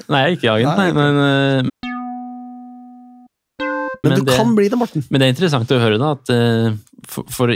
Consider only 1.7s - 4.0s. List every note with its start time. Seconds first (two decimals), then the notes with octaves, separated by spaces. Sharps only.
1.83 B3
3.60 D4 C5